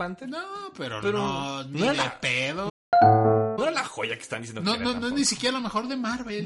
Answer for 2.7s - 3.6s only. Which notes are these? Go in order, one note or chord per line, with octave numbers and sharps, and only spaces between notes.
F5
A2 F#5
A3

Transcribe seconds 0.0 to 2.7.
Panther. No, pero, pero no, ni era de la, pedo.